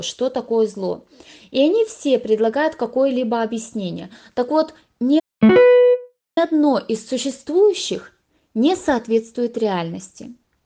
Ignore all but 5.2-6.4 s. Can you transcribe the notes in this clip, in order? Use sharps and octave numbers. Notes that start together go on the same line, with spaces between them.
A3
F#4
B4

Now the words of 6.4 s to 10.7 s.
одно из существующих не соответствует реальности,